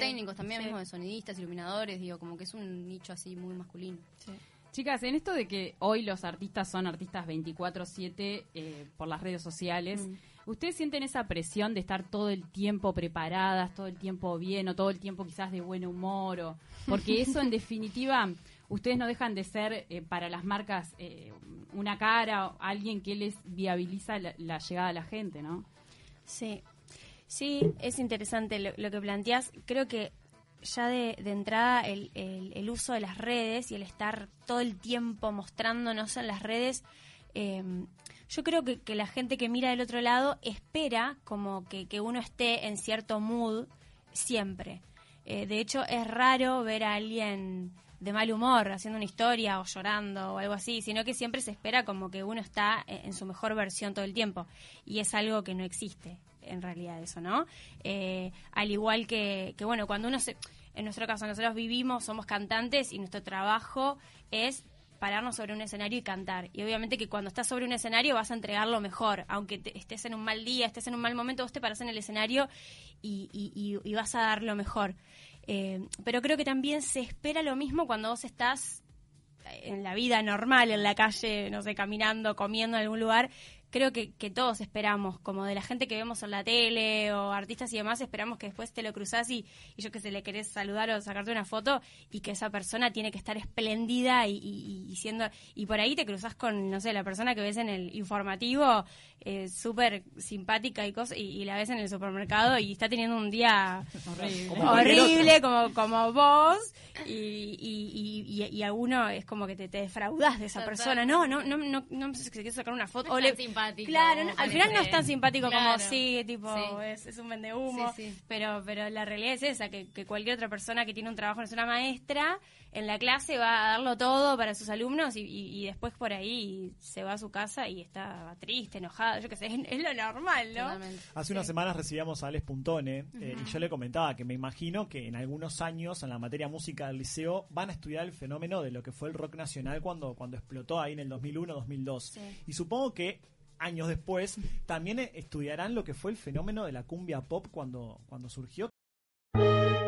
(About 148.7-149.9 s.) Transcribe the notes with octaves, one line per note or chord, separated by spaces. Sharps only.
A2 G#4 A4 D#5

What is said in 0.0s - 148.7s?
técnicos también, Sí. mismo de sonidistas, iluminadores, digo, como que es un nicho así muy masculino. Chicas, en esto de que hoy los artistas son artistas 24/7 eh, por las redes sociales, ¿ustedes sienten esa presión de estar todo el tiempo preparadas, todo el tiempo bien o todo el tiempo quizás de buen humor? O, porque eso en definitiva, ustedes no dejan de ser eh, para las marcas eh, una cara o alguien que les viabiliza la, la llegada a la gente, ¿no? Sí, sí, es interesante lo, que planteas. Creo que ya de, entrada el, uso de las redes y el estar todo el tiempo mostrándonos en las redes, eh, yo creo que, que la gente que mira del otro lado espera como que, uno esté en cierto mood siempre. Eh, de hecho, es raro ver a alguien de mal humor haciendo una historia o llorando o algo así, sino que siempre se espera como que uno está en su mejor versión todo el tiempo. Y es algo que no existe en realidad eso, ¿no? Eh, al igual que, que, bueno, cuando uno se... En nuestro caso, nosotros vivimos, somos cantantes y nuestro trabajo es pararnos sobre un escenario y cantar. Y obviamente que cuando estás sobre un escenario vas a entregar lo mejor, aunque te- estés en un mal día, estés en un mal momento, vos te paras en el escenario y, y- y- y vas a dar lo mejor. Eh, pero creo que también se espera lo mismo cuando vos estás en la vida normal, en la calle, no sé, caminando, comiendo en algún lugar, creo que, que todos esperamos, como de la gente que vemos en la tele o artistas y demás, esperamos que después te lo cruzás y, y yo que sé, le querés saludar o sacarte una foto y que esa persona tiene que estar espléndida y, y- y siendo, y por ahí te cruzás con, no sé, la persona que ves en el informativo, eh, súper simpática y cosa, y, y la ves en el supermercado y está teniendo un día Horrible. horrible como, como vos y, y, y, y- y a uno es como que te, te defraudas de esa Total. persona. No, no, no, no, no se quiere sacar una foto. No o le- simpático Claro, no, al final no cree. es tan simpático como sí, tipo, Sí. Es, es un vende humo. Sí, sí. Pero, pero la realidad es esa, que, que cualquier otra persona que tiene un trabajo, no es una maestra, en la clase va a darlo todo para sus alumnos y, y- y después por ahí se va a su casa y está triste, enojada, yo qué sé, es, es lo normal, ¿no? Hace unas semanas recibíamos a Alex Puntone eh, y yo le comentaba que me imagino que en algunos años en la materia música del liceo van a estudiar el fenómeno de lo que fue el rock nacional cuando, cuando explotó ahí en el 2001-2002. Sí. Y supongo que años después también eh, estudiarán lo que fue el fenómeno de la cumbia pop cuando, cuando surgió,